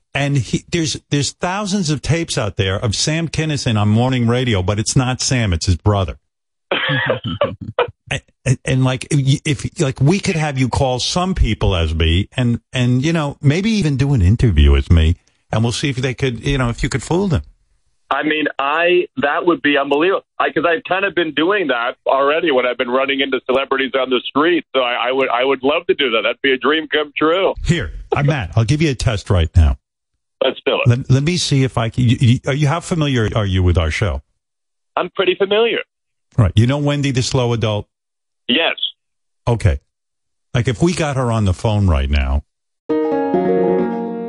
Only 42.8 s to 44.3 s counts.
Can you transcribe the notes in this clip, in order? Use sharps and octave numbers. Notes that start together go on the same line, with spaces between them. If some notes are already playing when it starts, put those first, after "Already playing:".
D#4 A#4
G#5
C#4
D#4
F#3 F5
F#3 A#4
F3
F#3 G#5
A#3 D#4
F5
A#4